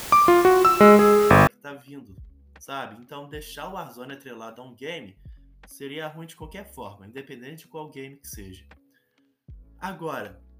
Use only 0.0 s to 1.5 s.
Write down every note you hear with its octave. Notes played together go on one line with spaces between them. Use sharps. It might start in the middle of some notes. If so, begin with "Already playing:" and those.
D6
F4
F#4
E6
G#3
G#4
G1